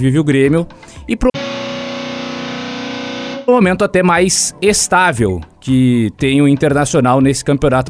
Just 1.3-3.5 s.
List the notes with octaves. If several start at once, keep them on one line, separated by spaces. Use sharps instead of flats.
B3 C#4